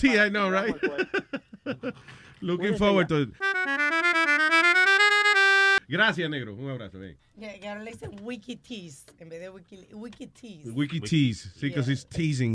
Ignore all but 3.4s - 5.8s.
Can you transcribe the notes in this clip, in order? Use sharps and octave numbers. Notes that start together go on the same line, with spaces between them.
G4
F#4
C#4
D4
E4
F4
E4
D4
D#4
E4
F4
F#4
G4
G#4
G#4
G#4
G4